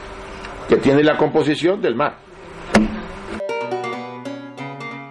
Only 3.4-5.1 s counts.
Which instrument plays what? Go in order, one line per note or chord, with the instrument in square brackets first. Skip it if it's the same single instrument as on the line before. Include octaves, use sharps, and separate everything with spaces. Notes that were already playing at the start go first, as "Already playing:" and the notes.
Already playing: [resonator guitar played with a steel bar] G3
A#4
B2
F#4
A#3
B2 B3
B2 C#4
C#3 B3
A#3
C#3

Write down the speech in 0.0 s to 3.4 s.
Que tiene la composición del mar.